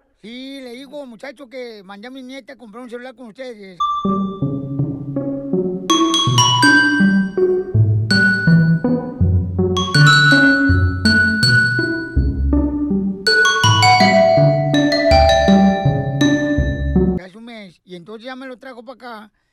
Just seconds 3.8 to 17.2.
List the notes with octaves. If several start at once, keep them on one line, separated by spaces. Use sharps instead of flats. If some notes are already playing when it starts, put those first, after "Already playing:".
Already playing: D6
G3
C#3
C#3
C#4
F#3
E4 C#6
C#6
B2
B5
D4 G6
G3
F#4
A2
G3 F#6
E3
B3
F#2
F#3
C#6
D3 F#6
E6
F#6
C#4 F#6
F#2
A3 F#6
B2 F#6
E4
C#2
D4
G3
A4 F#6
C#6
A2 B5
F#5
G3 E5
D3
D4 D5
E5
D2 G5
D5
G3 D5
C#3
D4 D5
C#2
F#3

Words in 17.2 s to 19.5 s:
hace un mes. Y entonces ya me lo trajo para acá.